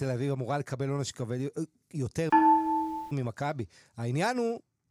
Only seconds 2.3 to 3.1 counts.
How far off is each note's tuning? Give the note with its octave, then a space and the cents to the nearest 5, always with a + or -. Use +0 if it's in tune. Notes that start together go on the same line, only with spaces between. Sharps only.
D#4 +45 A5 +0